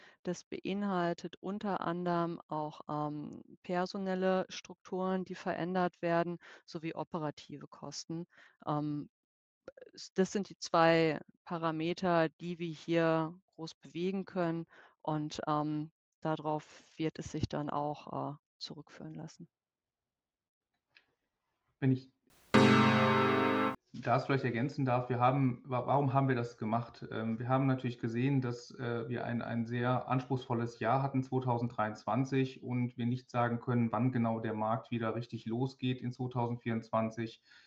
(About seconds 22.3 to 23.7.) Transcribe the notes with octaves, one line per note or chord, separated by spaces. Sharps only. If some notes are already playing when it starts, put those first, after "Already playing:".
G#2 C3 A3